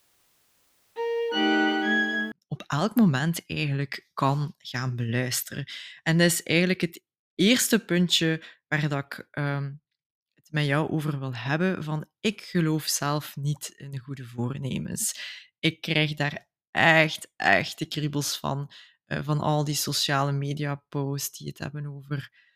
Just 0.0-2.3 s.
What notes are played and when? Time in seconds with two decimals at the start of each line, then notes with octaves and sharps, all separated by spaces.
0.96 A#4
1.32 A3 D#4 G4 F#6
1.84 A3 G#6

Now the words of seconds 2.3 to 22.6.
op elk moment eigenlijk kan gaan beluisteren. En dat is eigenlijk het eerste puntje waar dat ik uh, het met jou over wil hebben, van ik geloof zelf niet in goede voornemens. Ik krijg daar echt, echt de kriebels van, uh, van al die sociale media posts die het hebben over